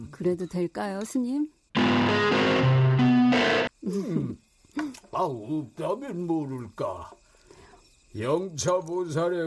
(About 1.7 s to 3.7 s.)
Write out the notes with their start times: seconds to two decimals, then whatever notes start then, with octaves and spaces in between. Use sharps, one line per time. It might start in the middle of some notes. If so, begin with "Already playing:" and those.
1.77 G#3 B3 F4
2.09 G#3 G#4
2.31 C4 F#4 A#4 C5
2.63 C3
2.99 B3
3.32 F4 A4 A#4 C5 E5 F#5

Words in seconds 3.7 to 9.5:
음, 아, 없다면 모를까. 영차보살의